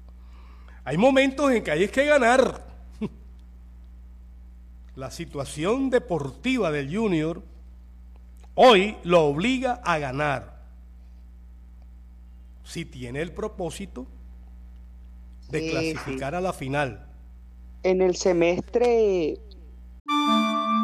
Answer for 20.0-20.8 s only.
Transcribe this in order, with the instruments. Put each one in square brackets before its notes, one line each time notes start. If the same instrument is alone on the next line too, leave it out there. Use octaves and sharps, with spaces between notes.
[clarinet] D4 [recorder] D6
[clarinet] A3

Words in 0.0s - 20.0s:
Hay momentos en que hay que ganar. La situación deportiva del Junior hoy lo obliga a ganar. Si tiene el propósito de Sí, clasificar a la final. En el semestre,